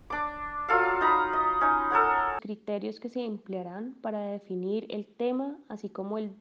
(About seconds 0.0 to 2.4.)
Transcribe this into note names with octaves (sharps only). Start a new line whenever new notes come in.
D4 D6
F#3 F4 A4 F5
D#4 A#5 B5
D#5
C#4 D#4
A4 A#4 C#5 F#5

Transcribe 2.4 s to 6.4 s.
criterios que se emplearán para definir el tema, así como el